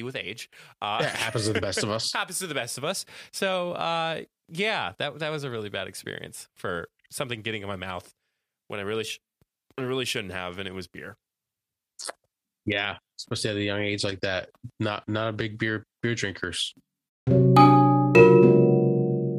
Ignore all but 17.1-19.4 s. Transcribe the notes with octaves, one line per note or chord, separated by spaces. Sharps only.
C3 F#3
D4 G#5 D#6
C#3 F#3 F4 A#4 E7
C#3 G#3 B3